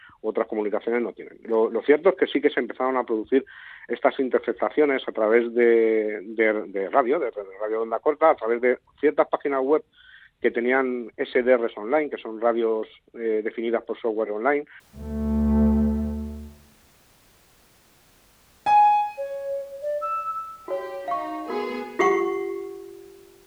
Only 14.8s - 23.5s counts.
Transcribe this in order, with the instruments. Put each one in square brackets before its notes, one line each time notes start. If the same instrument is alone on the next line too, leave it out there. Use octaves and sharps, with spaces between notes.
[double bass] D2 A3
[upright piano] G#5
[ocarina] C#5
D5
E6
[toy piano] F#4 C#5 [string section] G4
[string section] D#4 [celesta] F5 C#6
[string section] B3 G#4 [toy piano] F#4 A#4
[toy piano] F4 G4 F#5 C#6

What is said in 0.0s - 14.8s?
u otras comunicaciones no tienen. Lo, cierto es que sí que se empezaron a producir estas interceptaciones a través de, de, radio, de radio de onda corta, a través de ciertas páginas web que tenían SDRs online, que son radios eh, definidas por software online,